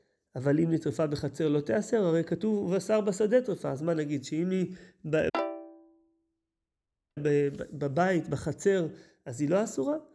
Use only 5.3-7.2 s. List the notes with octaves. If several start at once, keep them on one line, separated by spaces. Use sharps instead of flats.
E4 G4 D5